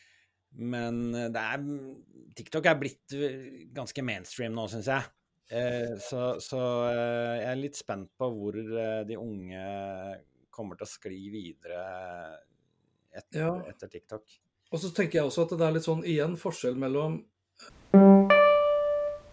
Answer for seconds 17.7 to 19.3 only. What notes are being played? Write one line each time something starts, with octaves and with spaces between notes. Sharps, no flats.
G3
D5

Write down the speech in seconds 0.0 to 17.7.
men det er, TikTok er blitt ganske mainstream nå, syns jeg. Eh, så, så eh, jeg er litt spent på hvor eh, de unge kommer til å skli videre etter, ja. etter, TikTok. Og så tenker jeg også at det er litt sånn igjen forskjell mellom